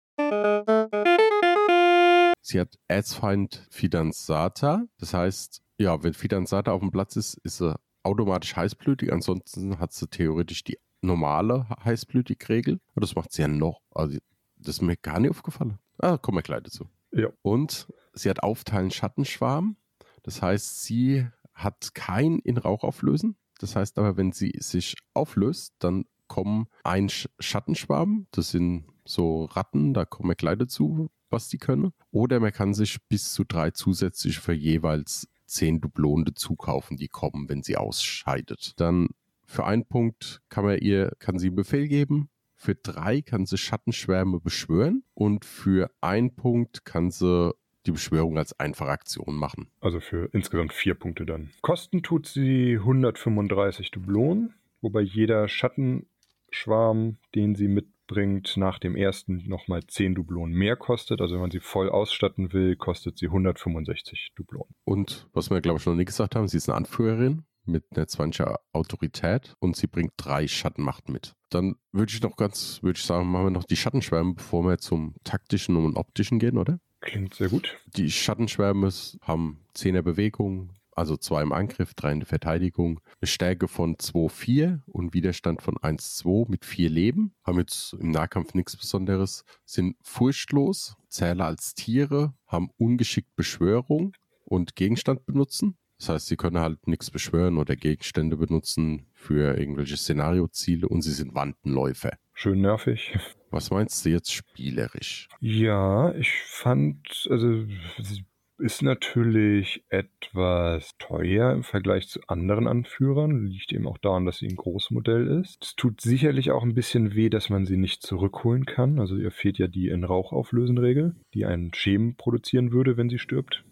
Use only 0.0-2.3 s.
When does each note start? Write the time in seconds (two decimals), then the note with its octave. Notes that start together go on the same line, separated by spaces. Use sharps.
0.19 D4
0.31 G#3
0.44 G#3
0.68 A3
0.93 G#3
1.05 F4
1.18 A4
1.30 G#4
1.43 F4
1.56 G#4
1.69 F4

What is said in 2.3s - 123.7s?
Sie hat Erzfeind Fidanzata, das heißt, ja, wenn Fidanzata auf dem Platz ist, ist sie automatisch heißblütig, ansonsten hat sie theoretisch die normale Heißblütig-Regel. Das macht sie ja noch, also das ist mir gar nicht aufgefallen. Ah, kommen wir gleich dazu. Ja. Und sie hat Aufteilen Schattenschwarm. Das heißt, sie hat kein in Rauch auflösen. Das heißt aber, wenn sie sich auflöst, dann kommen ein Sch Schattenschwarm. Das sind so Ratten, da kommen wir gleich dazu, was die können. Oder man kann sich bis zu drei zusätzliche für jeweils zehn Dublonen dazu kaufen, die kommen, wenn sie ausscheidet. Dann für einen Punkt kann man ihr, kann sie einen Befehl geben. Für drei kann sie Schattenschwärme beschwören und für einen Punkt kann sie die Beschwörung als einfache Aktion machen. Also für insgesamt vier Punkte dann. Kosten tut sie 135 Dublonen, wobei jeder Schattenschwarm, den sie mitbringt, nach dem ersten nochmal 10 Dublonen mehr kostet. Also wenn man sie voll ausstatten will, kostet sie 165 Dublonen. Und was wir, glaube ich, noch nie gesagt haben, sie ist eine Anführerin mit einer 20er Autorität und sie bringt drei Schattenmacht mit. Dann würde ich noch ganz, würde ich sagen, machen wir noch die Schattenschwärme, bevor wir zum taktischen und optischen gehen, oder? Klingt sehr gut. Die Schattenschwärme haben 10er Bewegung, also zwei im Angriff, drei in der Verteidigung, eine Stärke von 2,4 und Widerstand von 1,2 mit vier Leben, haben jetzt im Nahkampf nichts Besonderes, sind furchtlos, zähler als Tiere, haben ungeschickt Beschwörung und Gegenstand benutzen. Das heißt, sie können halt nichts beschwören oder Gegenstände benutzen für irgendwelche Szenarioziele und sie sind Wandenläufer. Schön nervig. Was meinst du jetzt spielerisch? Ja, ich fand, also sie ist natürlich etwas teuer im Vergleich zu anderen Anführern. Liegt eben auch daran, dass sie ein Großmodell ist. Es tut sicherlich auch ein bisschen weh, dass man sie nicht zurückholen kann. Also ihr fehlt ja die in Rauch auflösen Regel, die einen Schemen produzieren würde, wenn sie stirbt.